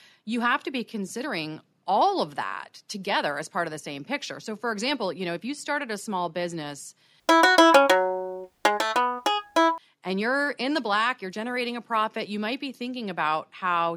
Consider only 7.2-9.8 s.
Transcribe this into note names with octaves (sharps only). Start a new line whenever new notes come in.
E4
F#4
E4
C#4
F#3
G#3
A3
B3
G#4
E4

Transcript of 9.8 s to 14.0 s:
and you're in the black, you're generating a profit, you might be thinking about how